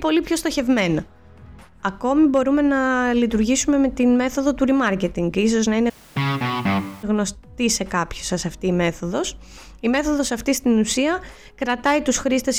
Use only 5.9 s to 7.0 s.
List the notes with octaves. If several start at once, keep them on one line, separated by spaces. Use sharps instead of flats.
C#3
B2
G2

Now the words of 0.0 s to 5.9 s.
πολύ πιο στοχευμένα. Ακόμη μπορούμε να λειτουργήσουμε με την μέθοδο του remarketing και ίσως να είναι